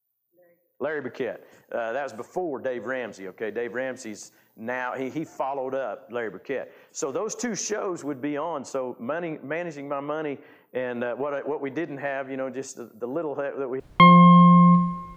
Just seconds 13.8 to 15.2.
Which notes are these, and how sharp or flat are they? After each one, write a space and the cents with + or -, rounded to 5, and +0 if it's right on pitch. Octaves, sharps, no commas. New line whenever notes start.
F3 +0 C6 +35